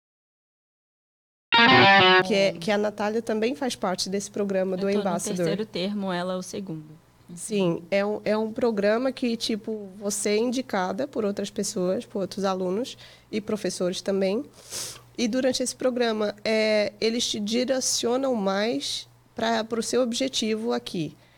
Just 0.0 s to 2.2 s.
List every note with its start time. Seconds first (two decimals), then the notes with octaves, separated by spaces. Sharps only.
1.54 A#3 A#4
1.68 B2 C4
1.81 G3
1.99 F#3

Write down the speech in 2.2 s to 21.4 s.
Que, é, que a Natália também faz parte desse programa do eu tô no Ambassador. terceiro termo, ela é o segundo. Sim, é um, é um programa que, tipo, você é indicada por outras pessoas, por outros alunos e professores também. E durante esse programa, é, eles te direcionam mais para o seu objetivo aqui.